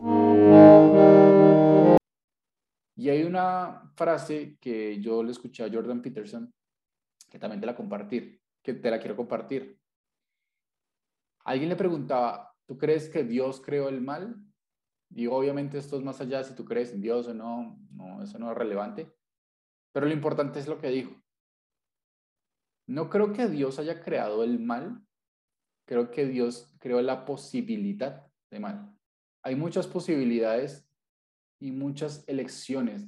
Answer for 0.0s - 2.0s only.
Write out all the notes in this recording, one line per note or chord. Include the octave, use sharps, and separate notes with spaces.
G#2 A#3
D#3 G#3
D#3 G3
D#3
G3
F3 G#3